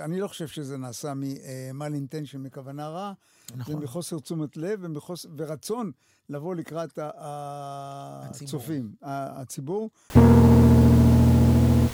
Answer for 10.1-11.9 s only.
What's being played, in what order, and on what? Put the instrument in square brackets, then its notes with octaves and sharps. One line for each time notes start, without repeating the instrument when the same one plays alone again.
[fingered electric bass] E2 B2 A#3